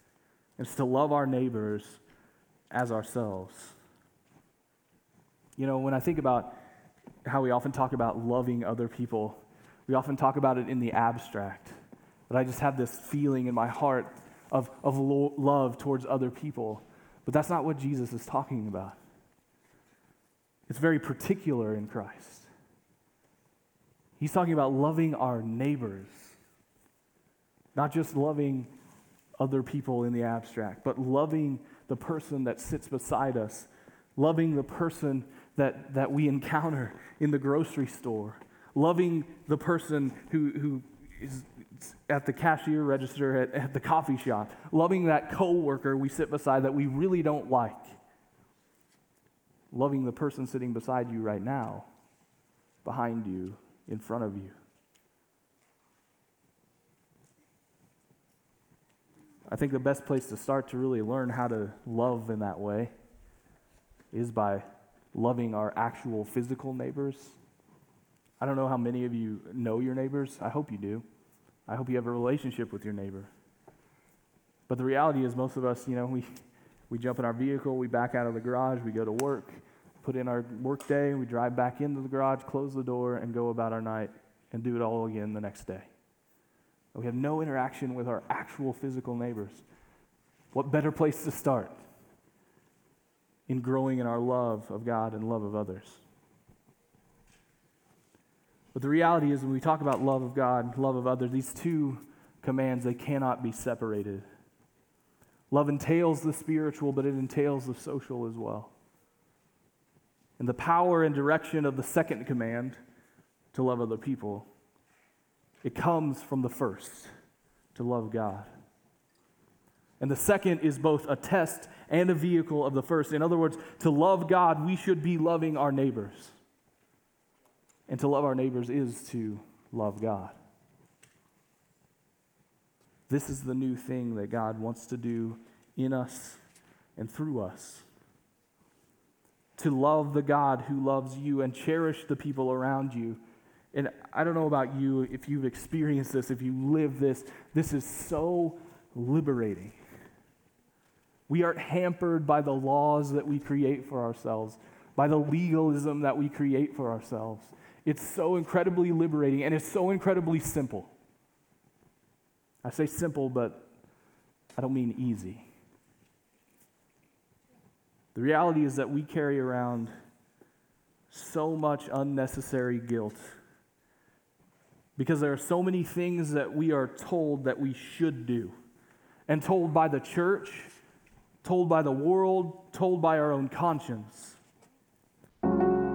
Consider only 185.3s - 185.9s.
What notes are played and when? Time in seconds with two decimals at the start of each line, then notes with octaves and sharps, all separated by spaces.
185.43 C#2 C#3 F#3 F#4
185.52 F4
185.60 F#4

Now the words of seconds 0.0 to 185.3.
It's to love our neighbors as ourselves. You know, when I think about how we often talk about loving other people. We often talk about it in the abstract. But I just have this feeling in my heart of, of lo- love towards other people. But that's not what Jesus is talking about. It's very particular in Christ. He's talking about loving our neighbors, not just loving other people in the abstract, but loving the person that sits beside us, loving the person that, that we encounter in the grocery store, loving the person who, who is at the cashier register at, at the coffee shop, loving that coworker we sit beside that we really don't like, loving the person sitting beside you right now, behind you, in front of you. I think the best place to start to really learn how to love in that way is by loving our actual physical neighbors. I don't know how many of you know your neighbors. I hope you do. I hope you have a relationship with your neighbor. But the reality is, most of us, you know, we, we jump in our vehicle, we back out of the garage, we go to work, put in our work day, we drive back into the garage, close the door, and go about our night and do it all again the next day. We have no interaction with our actual physical neighbors. What better place to start in growing in our love of God and love of others? But the reality is, when we talk about love of God, and love of others, these two commands, they cannot be separated. Love entails the spiritual, but it entails the social as well. And the power and direction of the second command to love other people, it comes from the first, to love God. And the second is both a test and a vehicle of the first. In other words, to love God, we should be loving our neighbors. And to love our neighbors is to love God. This is the new thing that God wants to do in us and through us. To love the God who loves you and cherish the people around you. And I don't know about you, if you've experienced this, if you live this, this is so liberating. We aren't hampered by the laws that we create for ourselves, by the legalism that we create for ourselves. It's so incredibly liberating and it's so incredibly simple. I say simple, but I don't mean easy. The reality is that we carry around so much unnecessary guilt because there are so many things that we are told that we should do, and told by the church, told by the world, told by our own conscience.